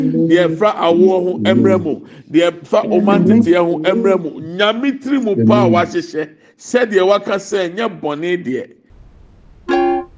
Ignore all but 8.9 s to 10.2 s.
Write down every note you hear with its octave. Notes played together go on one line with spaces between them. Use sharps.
C#4 F4 C#5 G5